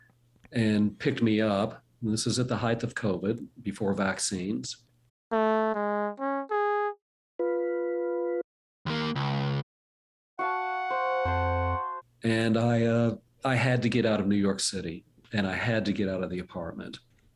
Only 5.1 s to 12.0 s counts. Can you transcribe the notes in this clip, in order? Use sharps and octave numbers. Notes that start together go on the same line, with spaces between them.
A3
G#3
C#4
G#4
F4 B4
D#2 A#3
C#2
F#4 F5 F#5 A5
C5
F2 C5 A5 C6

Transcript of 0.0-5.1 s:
and picked me up. This is at the height of COVID, before vaccines,